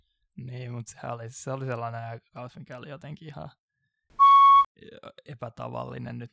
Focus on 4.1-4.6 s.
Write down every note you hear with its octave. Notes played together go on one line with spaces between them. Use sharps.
C#6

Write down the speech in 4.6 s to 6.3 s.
epätavallinen nyt.